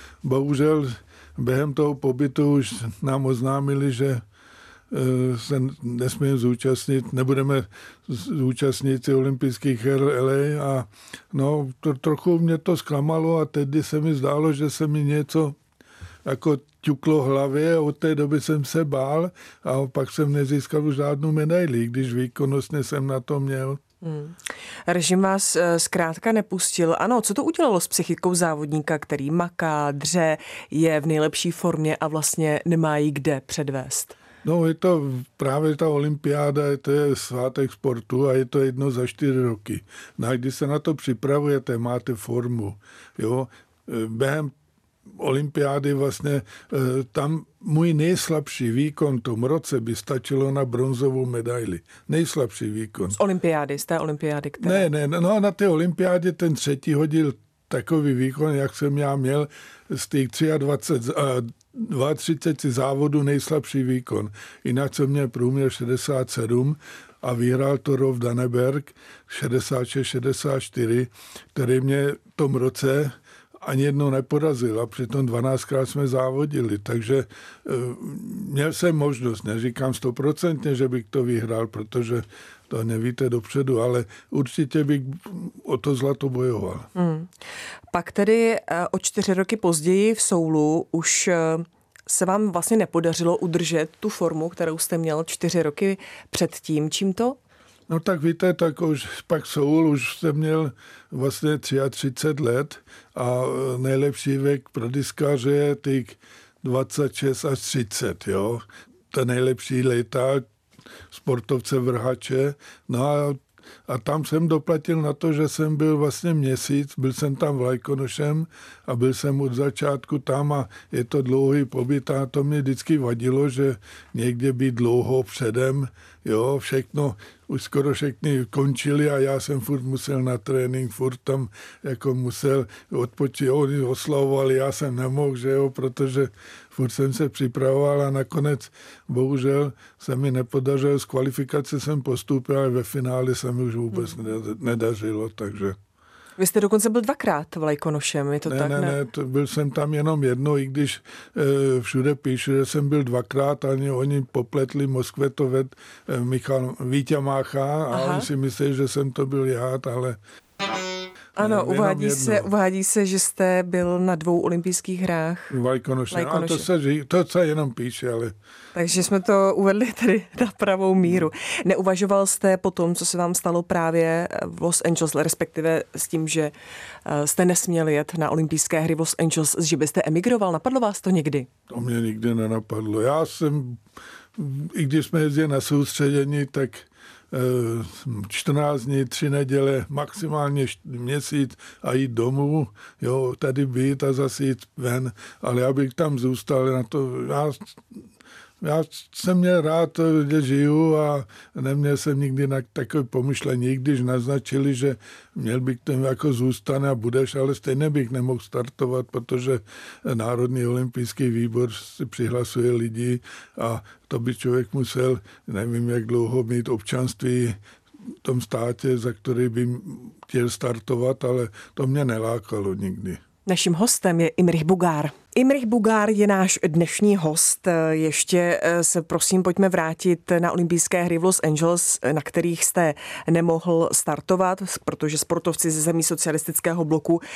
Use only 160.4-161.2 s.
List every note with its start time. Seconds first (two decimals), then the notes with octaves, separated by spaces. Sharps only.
160.60 G3
160.66 A2
160.73 F#3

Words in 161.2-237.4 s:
ano, uvádí se, uvádí se, že jste byl na dvou olympijských hrách. Vlajkonoše. A to se, to se jenom píše, ale... Takže jsme to uvedli tedy na pravou míru. Neuvažoval jste po tom, co se vám stalo právě v Los Angeles, respektive s tím, že eh, jste nesměl jet na olympijské hry Los Angeles, že byste emigroval? Napadlo vás to někdy? To mě nikdy nenapadlo. Já jsem, i když jsme jezdili na soustředění, tak 14 dní, tři neděle, maximálně měsíc a jít domů, jo, tady být a zase jít ven, ale já bych tam zůstal na to, já já jsem měl rád, kde žiju a neměl jsem nikdy na takové pomyšlení, když naznačili, že měl bych tam jako zůstat a budeš, ale stejně bych nemohl startovat, protože Národní olympijský výbor si přihlasuje lidi a to by člověk musel, nevím jak dlouho, mít občanství v tom státě, za který by chtěl startovat, ale to mě nelákalo nikdy. Naším hostem je Imrich Bugár. Imrich Bugár je náš dnešní host. Ještě eh, se prosím pojďme vrátit na olympijské hry v Los Angeles, na kterých jste nemohl startovat, protože sportovci ze zemí socialistického bloku